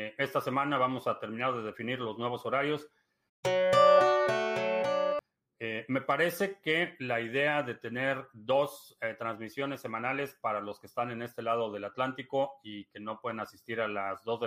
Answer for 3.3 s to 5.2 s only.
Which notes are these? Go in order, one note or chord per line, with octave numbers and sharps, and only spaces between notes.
F#3
D4
F#4
A3
F#3
D4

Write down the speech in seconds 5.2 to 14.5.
eh, me parece que la idea de tener dos eh, transmisiones semanales para los que están en este lado del Atlántico y que no pueden asistir a las 2 de